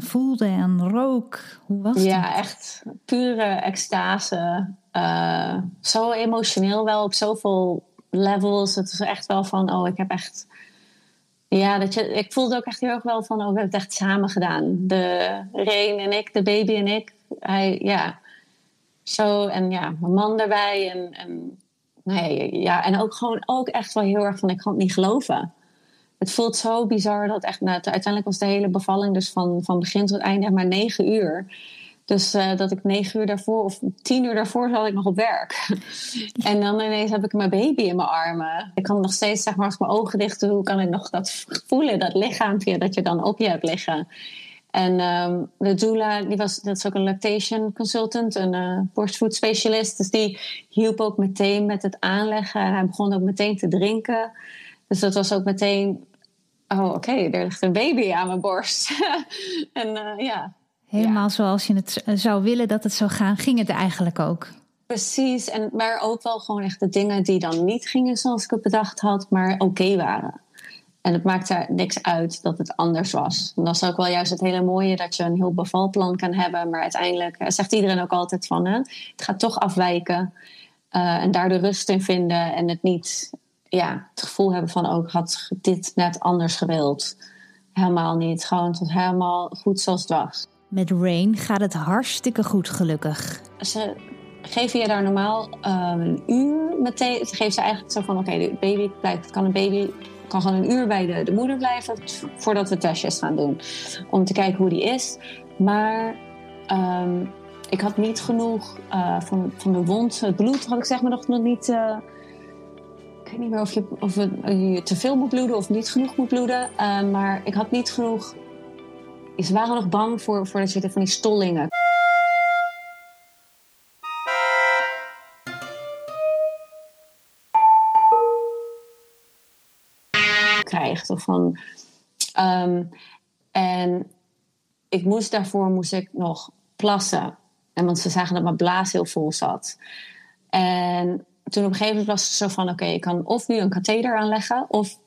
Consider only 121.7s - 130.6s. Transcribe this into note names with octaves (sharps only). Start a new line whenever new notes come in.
F5
A#5 D#6
C5 E5 F5 G5 A#5 B5
F4
D5
D#5
A5
A5
A#4
G#3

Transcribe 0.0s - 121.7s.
voelde en rook? Hoe was het? Ja, echt pure extase. Uh, zo emotioneel wel op zoveel levels. Het is echt wel van, oh, ik heb echt ja, dat je, ik voelde ook echt heel erg wel van, oh, we hebben het echt samen gedaan. De Reen en ik, de baby en ik. Hij, ja, zo. En ja, mijn man erbij. En, nee, ja, en ook gewoon ook echt wel heel erg van, ik kan het niet geloven. Het voelt zo bizar dat echt, nou, uiteindelijk was de hele bevalling dus van, van begin tot einde maar negen uur. Dus uh, dat ik negen uur daarvoor of tien uur daarvoor zat ik nog op werk. en dan ineens heb ik mijn baby in mijn armen. Ik kan nog steeds, zeg maar, als ik mijn ogen dicht doe, kan ik nog dat voelen, dat lichaampje dat je dan op je hebt liggen. En um, de doula, die was, dat is ook een lactation consultant, een uh, borstvoedspecialist. Dus die hielp ook meteen met het aanleggen. En hij begon ook meteen te drinken. Dus dat was ook meteen, oh oké, okay, er ligt een baby aan mijn borst. en uh, ja, Helemaal zoals je het zou willen dat het zou gaan, ging het eigenlijk ook. Precies, en, maar ook wel gewoon echt de dingen die dan niet gingen zoals ik het bedacht had, maar oké waren. En het maakte niks uit dat het anders was. En dat is ook wel juist het hele mooie dat je een heel bevalplan kan hebben. Maar uiteindelijk zegt iedereen ook altijd van het gaat toch afwijken. en daar de rust in vinden en het niet ja, het gevoel hebben van ook oh, had dit net anders gewild. Helemaal niet. Gewoon tot helemaal goed zoals het was. Met Rain gaat het hartstikke goed, gelukkig. Ze geven je daar normaal een uur meteen. Ze geven ze eigenlijk zo van: oké, de baby blijft. Kan een baby kan gewoon een uur bij de, de moeder blijven voordat we testjes gaan doen. Om te kijken hoe die is. Maar um, ik had niet genoeg uh, van, van de wond, het bloed had ik zeg maar nog niet. Uh, ik weet niet meer of je, of je te veel moet bloeden of niet genoeg moet bloeden. Uh, maar ik had niet genoeg. Ze waren nog bang voor, voor dat je van die stollingen